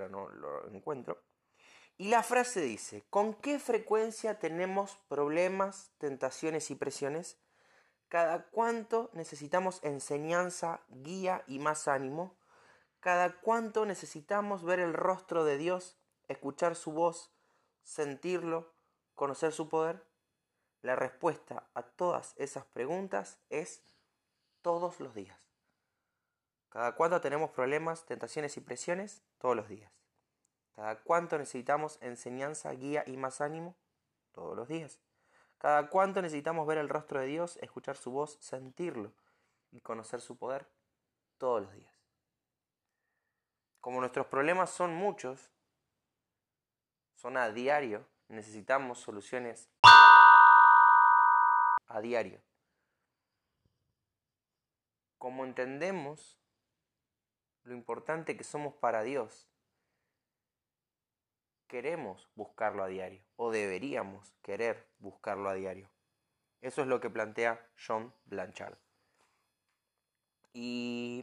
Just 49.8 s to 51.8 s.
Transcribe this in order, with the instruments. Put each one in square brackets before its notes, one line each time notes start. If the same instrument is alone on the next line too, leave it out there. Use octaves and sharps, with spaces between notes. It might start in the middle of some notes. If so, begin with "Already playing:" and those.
[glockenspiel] A#5 B5 D6 D#6 F#6 G6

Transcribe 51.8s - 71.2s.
a diario. Como entendemos lo importante que somos para Dios, queremos buscarlo a diario o deberíamos querer buscarlo a diario. Eso es lo que plantea John Blanchard. Y